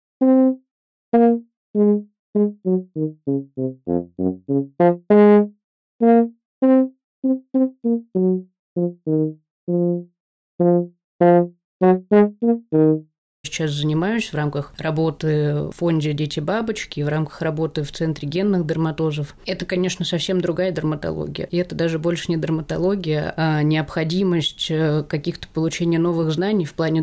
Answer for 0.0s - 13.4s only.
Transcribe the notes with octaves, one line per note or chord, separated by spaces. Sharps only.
C4
A#3
G#3
G#3
F#3
D#3
C#3
C3
F2
F#2
C#3
F3
G#3
A#3
C4
C4
C4
A#3
F#3
F3
D#3
F3
F3
F3
F#3
G#3
A#3
D#3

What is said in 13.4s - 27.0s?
сейчас занимаюсь в рамках работы в фонде «Дети-бабочки» и в рамках работы в Центре генных дерматозов, это, конечно, совсем другая дерматология. И это даже больше не дерматология, а необходимость э, каких-то получения новых знаний в плане